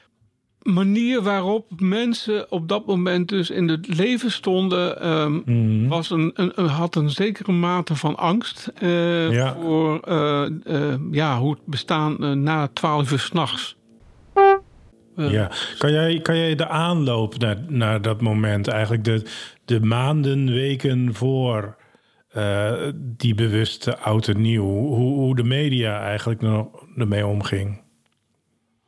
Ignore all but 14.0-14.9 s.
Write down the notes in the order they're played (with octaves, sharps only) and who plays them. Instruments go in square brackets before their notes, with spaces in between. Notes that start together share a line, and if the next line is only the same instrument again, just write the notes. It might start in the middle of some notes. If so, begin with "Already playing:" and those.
[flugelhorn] G4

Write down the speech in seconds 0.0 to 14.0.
manier waarop mensen op dat moment dus in het leven stonden. ehm, Mhm. was een, een, had een zekere mate van angst eh, Ja. voor eh, eh, ja, hoe het bestaan na twaalf uur s'nachts.